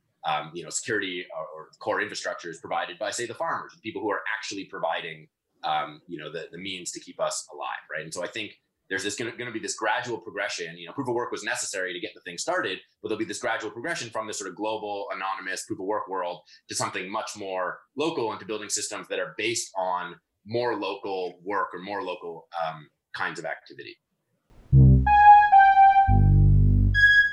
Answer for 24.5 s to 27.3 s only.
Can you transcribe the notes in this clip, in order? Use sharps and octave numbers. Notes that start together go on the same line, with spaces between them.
C2
G#5
G5
G1
G#6